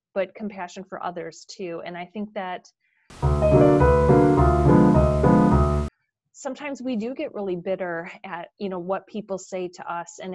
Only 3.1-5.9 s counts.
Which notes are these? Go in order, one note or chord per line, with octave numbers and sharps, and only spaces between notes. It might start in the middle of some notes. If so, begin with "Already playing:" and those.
D2
D#5
D3 F#3 A#3
D5
D2 B4
D3 F#3 A#3
D2 F4
D3 F3 G#3 B3
D2 D#5
D3 F3 G#3 B3
D2